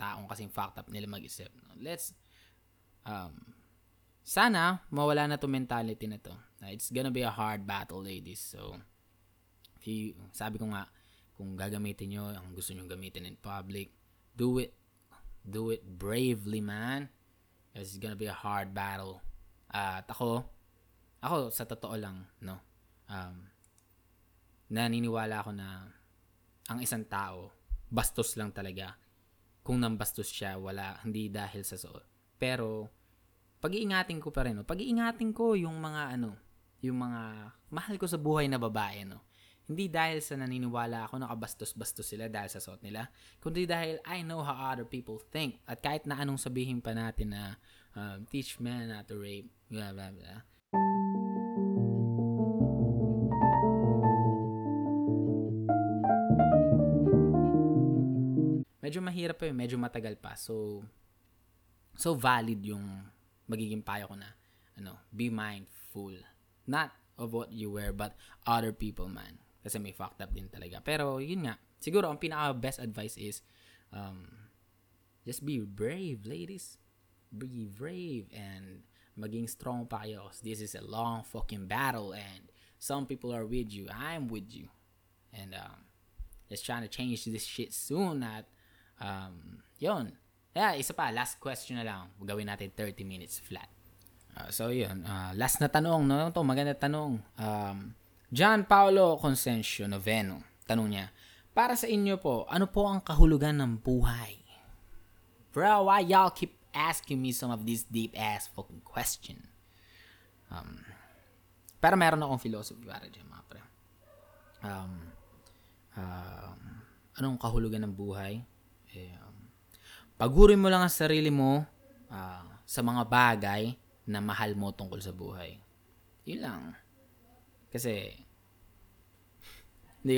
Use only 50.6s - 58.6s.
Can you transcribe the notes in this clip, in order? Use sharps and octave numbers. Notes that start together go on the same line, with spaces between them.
G3 A5
G3
A#3
A#3
G3
A#2
A#2
A#3
A3
C2
A#2
A3
C2
A#5
C2 A5
A#5
A3
A#2
A2 A5
A2
A2
D4
D4
A2
A2
A2
D#4 F5
A3
G5
A3 F5
D#2
F5
D3 D#5
D#2
D5
D3
G4
D#2
D4 F4
D#3
C3
C3
C3
D#3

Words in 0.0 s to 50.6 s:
taong kasing fucked up nila mag-isip. Let's um sana mawala na to mentality na to. It's gonna be a hard battle, ladies. So if you, sabi ko nga kung gagamitin nyo ang gusto nyo gamitin in public, do it. Do it bravely, man. It's gonna be a hard battle. At ako, ako sa totoo lang, no. Um, naniniwala ako na ang isang tao, bastos lang talaga. Kung nambastos siya, wala, hindi dahil sa suot. Pero, pag-iingatin ko pa rin, no? pag-iingatin ko yung mga ano, yung mga mahal ko sa buhay na babae, no? Hindi dahil sa naniniwala ako nakabastos-bastos sila dahil sa suot nila, kundi dahil I know how other people think. At kahit na anong sabihin pa natin na um, teach men not to rape, blah, blah, blah,